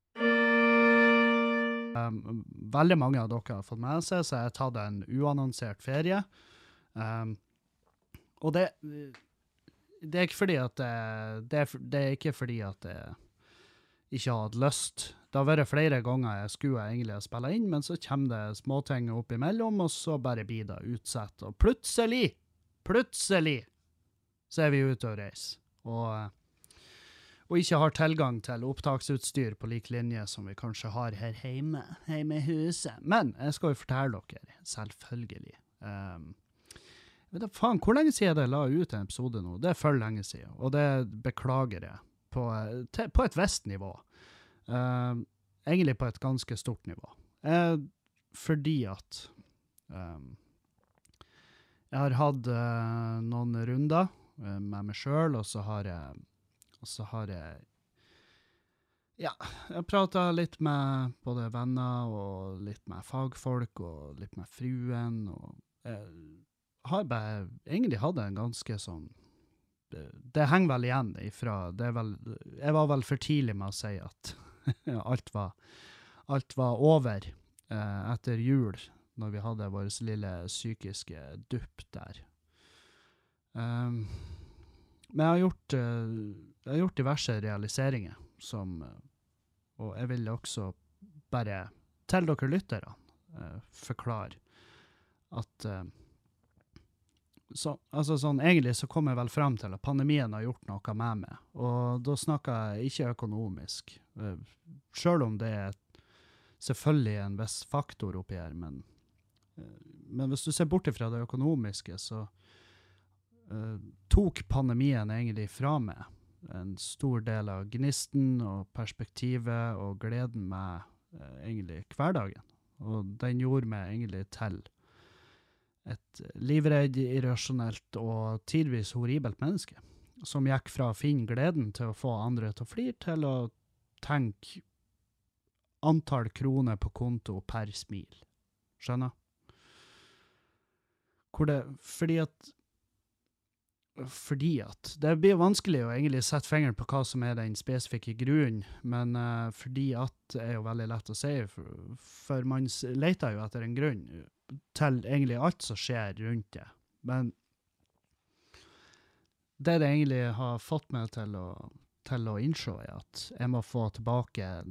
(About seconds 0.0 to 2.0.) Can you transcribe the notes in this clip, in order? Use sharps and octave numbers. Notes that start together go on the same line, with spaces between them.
A#3 D5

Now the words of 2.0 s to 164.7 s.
uh, veldig mange av dere har fått med seg, så har jeg tatt en uannonsert ferie. Um, og det, det er ikke fordi at det, det, er, det er ikke fordi at jeg ikke har hatt lyst. Det har vært flere ganger jeg skulle egentlig ha spilla inn, men så kommer det småting opp imellom, og så bare blir det utsatt. Og plutselig, plutselig, så er vi ute og reiser. Og og ikke har tilgang til opptaksutstyr på lik linje som vi kanskje har her hjemme, hjemme i huset. Men jeg skal jo fortelle dere, selvfølgelig. Um, du, faen, hvor lenge siden jeg la ut en episode nå? Det er for lenge siden, og det beklager jeg på, til, på et visst nivå. Uh, egentlig på et ganske stort nivå. Uh, fordi at um, jeg har hatt uh, noen runder eh, med meg sjøl, og så har jeg og så har jeg Ja, jeg prata litt med både venner og litt med fagfolk og litt med fruen, og jeg har bare egentlig hatt en ganske sånn Det, det henger vel igjen ifra det er vel, Jeg var vel for tidlig med å si at alt var, alt var over eh, etter jul, når vi hadde vår lille psykiske dupp der. Um, men jeg har gjort, eh, jeg har gjort diverse realiseringer som eh, Og jeg vil også bare, til dere lyttere, eh, forklare at så, altså sånn, Egentlig så kom jeg vel frem til at pandemien har gjort noe med meg. Og da snakker jeg ikke økonomisk, sjøl om det er selvfølgelig en viss faktor oppi her. Men, men hvis du ser bort ifra det økonomiske, så eh, tok pandemien egentlig fra meg en stor del av gnisten og perspektivet og gleden med uh, egentlig hverdagen. Og den gjorde meg egentlig til et livredd, irrasjonelt og tidvis horribelt menneske. Som gikk fra å finne gleden til å få andre til å flire, til å tenke antall kroner på konto per smil. Skjønner? Hvor det Fordi at fordi at Det blir vanskelig å egentlig sette fingeren på hva som er den spesifikke grunnen, men uh, fordi at er jo veldig lett å si, for, for man leter jo etter en grunn til egentlig alt som skjer rundt det. Men det det egentlig har fått meg til å, til å innse, er at jeg må få tilbake